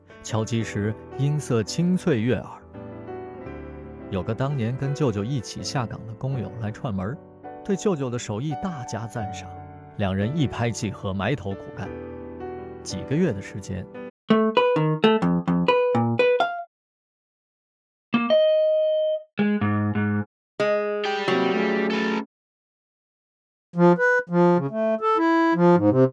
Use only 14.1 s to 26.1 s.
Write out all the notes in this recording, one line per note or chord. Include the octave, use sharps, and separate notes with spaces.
A3
B4
D#3
A3
F2
F2
B4
A#2
B4
F5
A#3
D#5
G#3
G#2
G#2
G#3
G3 G5
C3 F#3 A#3 G4
A3 C#4 G#4
A4 B4
F3
B4
F3
C#3
A3
A4
E4
F3
G#2
C3